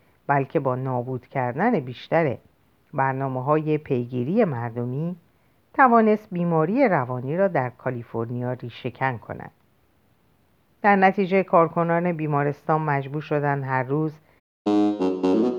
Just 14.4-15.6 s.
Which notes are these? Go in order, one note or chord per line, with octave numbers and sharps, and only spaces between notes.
G#2
F#2
F#2
A2
B2